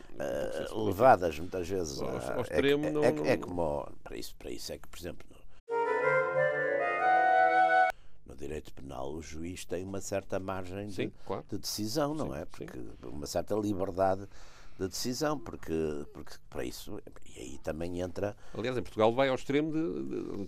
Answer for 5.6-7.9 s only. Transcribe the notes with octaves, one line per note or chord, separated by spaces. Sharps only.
D3 G#4 A#4
F2 A4 B4
D3 A#4 C5
F2
D3 C5 D5
D3
B4 C#5
F2
F2 D#5 F5
E3 E5 F#5
G2
E3
E3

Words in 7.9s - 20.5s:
no, direito penal o juiz tem uma certa margem de, Sim, claro. de decisão, não Sim, é? sim. Porque uma certa liberdade de decisão, porque, porque para isso e aí também entra Aliás, em Portugal vai ao extremo de, de-